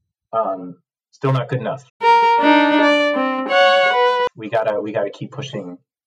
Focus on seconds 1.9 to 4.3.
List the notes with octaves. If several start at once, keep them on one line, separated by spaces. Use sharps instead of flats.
A#4
D4 D#4
D5
C4
C#5 F#5
B4